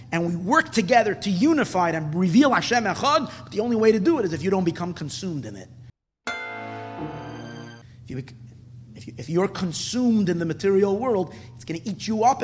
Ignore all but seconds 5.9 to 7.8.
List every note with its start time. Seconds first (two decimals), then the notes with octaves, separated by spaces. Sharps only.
6.27 A2 B3 C#4 A4 F5 F#6 G6
6.98 D2 A#2 D#3 G6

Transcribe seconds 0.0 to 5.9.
And we work together to unify it and reveal Hashem Echad. But the only way to do it is if you don't become consumed in it.